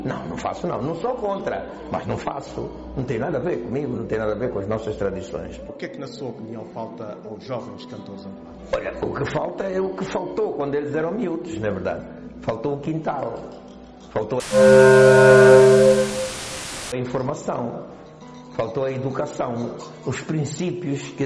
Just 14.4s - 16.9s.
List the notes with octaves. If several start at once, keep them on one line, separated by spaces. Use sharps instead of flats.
C3 G#3 C5